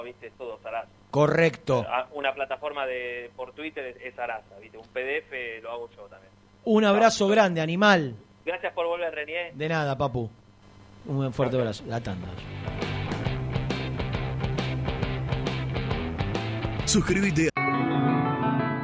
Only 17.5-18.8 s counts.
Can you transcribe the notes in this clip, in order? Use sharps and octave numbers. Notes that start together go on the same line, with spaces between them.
C#3 F#4
C#3
B3
E3
D3
C#3 B3
B2 D3
E3
C#3 A4
B2
C#3 A3
C#3 E4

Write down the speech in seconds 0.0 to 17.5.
viste, todo zaraza. correcto. Una plataforma de por Twitter es, es zaraza, viste, un PDF lo hago yo también. Un abrazo grande, animal. Gracias por volver, Renier. De nada, papu. Un fuerte abrazo. La tanda. Suscríbete